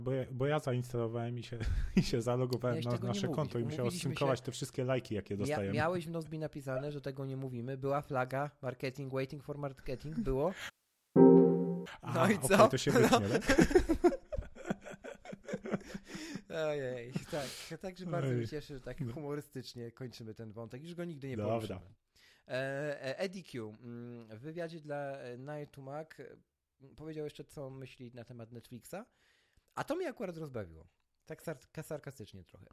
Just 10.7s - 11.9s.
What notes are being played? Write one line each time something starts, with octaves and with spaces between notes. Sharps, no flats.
F3 C4 G4 A#4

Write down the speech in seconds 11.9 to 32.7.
No A, i co? Okay, to się wytnie, no. Ojej, tak. Także bardzo Ojej. mnie cieszę, że tak humorystycznie kończymy ten wątek. Już go nigdy nie Dobra. poruszymy. E, e, Eddie Q mm, w wywiadzie dla Night to Mac powiedział jeszcze, co myśli na temat Netflixa, a to mnie akurat rozbawiło. Tak sarkastycznie trochę.